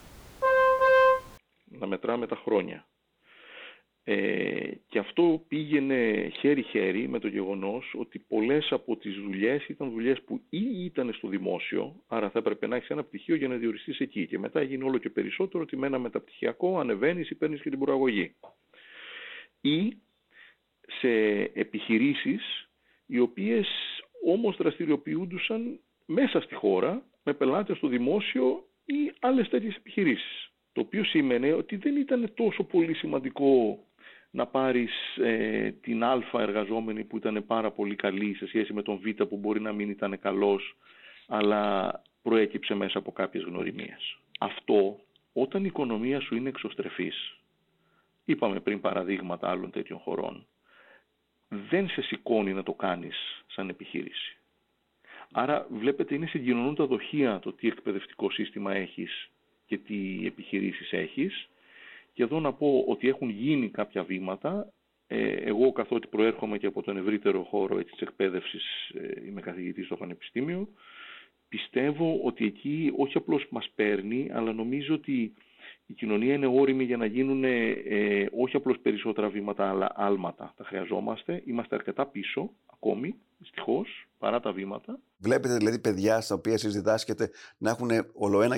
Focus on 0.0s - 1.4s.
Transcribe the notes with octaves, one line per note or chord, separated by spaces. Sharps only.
C5
C5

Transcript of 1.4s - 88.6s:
να μετράμε τα χρόνια. Ε, και αυτό πήγαινε χέρι-χέρι με το γεγονός ότι πολλές από τις δουλειές ήταν δουλειές που ή ήταν στο δημόσιο, άρα θα έπρεπε να έχεις ένα πτυχίο για να διοριστείς εκεί. Και μετά έγινε όλο και περισσότερο ότι με ένα μεταπτυχιακό ανεβαίνεις ή παίρνεις και την προαγωγή. Ή σε επιχειρήσεις οι οποίες όμως δραστηριοποιούντουσαν μέσα στη χώρα με πελάτες στο δημόσιο ή άλλες τέτοιες επιχειρήσεις. Το οποίο σημαίνει ότι δεν ήταν τόσο πολύ σημαντικό να πάρεις ε, την α εργαζόμενη που ήταν πάρα πολύ καλή σε σχέση με τον β που μπορεί να μην ήταν καλός αλλά προέκυψε μέσα από κάποιες γνωριμίες. Αυτό όταν η οικονομία σου είναι εξωστρεφής, είπαμε πριν παραδείγματα άλλων τέτοιων χωρών, δεν σε σηκώνει να το κάνεις σαν επιχείρηση. Άρα βλέπετε είναι συγκοινωνούν τα δοχεία το τι εκπαιδευτικό σύστημα έχεις και τι επιχειρήσεις έχεις. Και εδώ να πω ότι έχουν γίνει κάποια βήματα. Ε, εγώ καθότι προέρχομαι και από τον ευρύτερο χώρο έτσι, της εκπαίδευσης, ε, είμαι καθηγητής στο Πανεπιστήμιο, πιστεύω ότι εκεί όχι απλώς μας παίρνει, αλλά νομίζω ότι η κοινωνία είναι όρημη για να γίνουν ε, όχι απλώς περισσότερα βήματα, αλλά άλματα. Τα χρειαζόμαστε. Είμαστε αρκετά πίσω ακόμη, δυστυχώς, παρά τα βήματα. Βλέπετε δηλαδή παιδιά στα οποία εσείς διδάσκετε να έχουν ολοένα